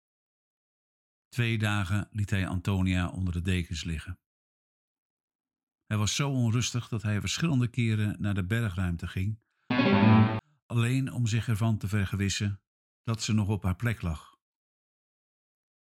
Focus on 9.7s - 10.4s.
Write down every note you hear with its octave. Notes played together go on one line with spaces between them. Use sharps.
B2
C#4
G3
G2
A2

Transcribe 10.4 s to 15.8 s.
alleen om zich ervan te vergewissen dat ze nog op haar plek lag.